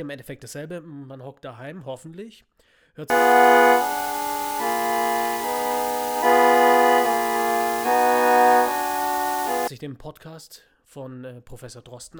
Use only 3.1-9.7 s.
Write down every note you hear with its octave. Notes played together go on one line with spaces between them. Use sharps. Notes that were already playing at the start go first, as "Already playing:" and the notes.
Already playing: B3 F4 G#4 F#5
D4 G#4
A#3 F4 G#4 B5
B3 D#4 G#4
B3 F4 G#4 B5
A#3 F4 G#4
B3 D#4 F#4 G#5
D4 F#4
B3 F4 G#4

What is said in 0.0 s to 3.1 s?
im Endeffekt dasselbe. Man hockt daheim, hoffentlich, hört